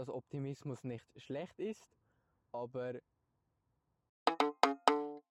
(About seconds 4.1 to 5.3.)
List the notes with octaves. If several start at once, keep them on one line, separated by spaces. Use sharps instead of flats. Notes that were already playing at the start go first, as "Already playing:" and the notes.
E3
D3
C#3
D3